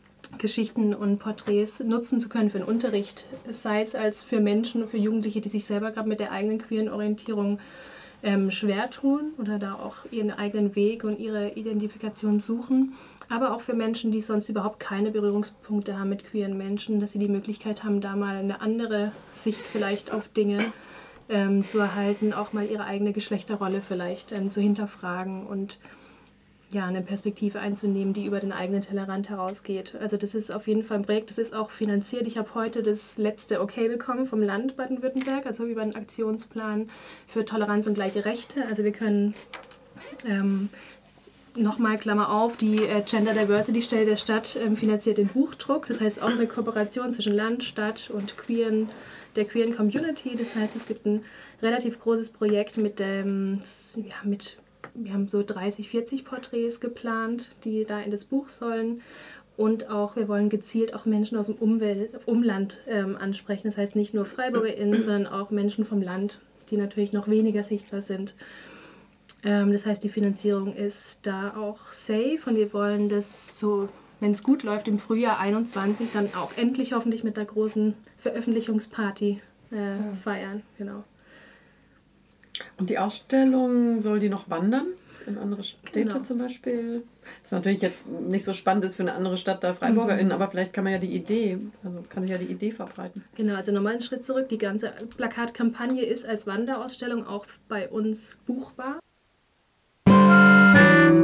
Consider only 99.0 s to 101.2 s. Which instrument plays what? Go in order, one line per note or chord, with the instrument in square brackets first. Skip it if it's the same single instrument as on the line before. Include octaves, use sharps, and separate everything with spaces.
[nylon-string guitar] D3 C5 [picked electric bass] G3
[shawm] F5
[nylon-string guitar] E3 F#3 [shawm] D4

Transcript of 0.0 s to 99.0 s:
Geschichten und Porträts nutzen zu können für den Unterricht. Sei es als für Menschen, für Jugendliche, die sich selber gerade mit der eigenen queeren Orientierung ähm, schwer tun oder da auch ihren eigenen Weg und ihre Identifikation suchen, aber auch für Menschen, die sonst überhaupt keine Berührungspunkte haben mit queeren Menschen, dass sie die Möglichkeit haben, da mal eine andere Sicht vielleicht auf Dinge ähm, zu erhalten, auch mal ihre eigene Geschlechterrolle vielleicht ähm, zu hinterfragen und ja, eine Perspektive einzunehmen, die über den eigenen Tellerrand herausgeht. Also das ist auf jeden Fall ein Projekt, das ist auch finanziert. Ich habe heute das letzte Okay bekommen vom Land Baden-Württemberg, also über einen Aktionsplan für Toleranz und gleiche Rechte. Also wir können ähm, nochmal Klammer auf, die äh, Gender Diversity Stelle der Stadt ähm, finanziert den Buchdruck. Das heißt auch eine Kooperation zwischen Land, Stadt und queeren, der queeren Community. Das heißt, es gibt ein relativ großes Projekt mit dem, ja, mit wir haben so 30, 40 Porträts geplant, die da in das Buch sollen. Und auch, wir wollen gezielt auch Menschen aus dem Umwelt, Umland ähm, ansprechen. Das heißt nicht nur FreiburgerInnen, sondern auch Menschen vom Land, die natürlich noch weniger sichtbar sind. Ähm, das heißt, die Finanzierung ist da auch safe und wir wollen das so, wenn es gut läuft, im Frühjahr 21 dann auch endlich hoffentlich mit der großen Veröffentlichungsparty äh, feiern. Genau. Und die Ausstellung, soll die noch wandern? In andere Städte Genau. zum Beispiel? Was natürlich jetzt nicht so spannend ist für eine andere Stadt der FreiburgerInnen, Mhm. aber vielleicht kann man ja die Idee, also kann sich ja die Idee verbreiten. Genau, also nochmal einen Schritt zurück. Die ganze Plakatkampagne ist als Wanderausstellung auch bei uns buchbar.